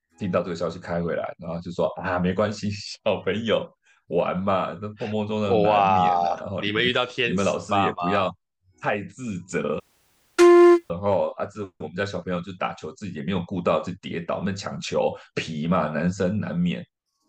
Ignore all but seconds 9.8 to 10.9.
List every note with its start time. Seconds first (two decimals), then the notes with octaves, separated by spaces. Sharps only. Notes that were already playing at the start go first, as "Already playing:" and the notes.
10.39 F4